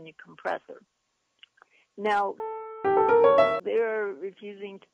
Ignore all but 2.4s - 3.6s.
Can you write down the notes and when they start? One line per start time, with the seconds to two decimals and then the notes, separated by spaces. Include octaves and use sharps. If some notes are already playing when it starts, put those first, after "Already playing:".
Already playing: A4
2.84 G4
2.97 A4
3.09 A#4
3.24 C#5
3.38 E5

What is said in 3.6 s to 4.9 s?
they're refusing to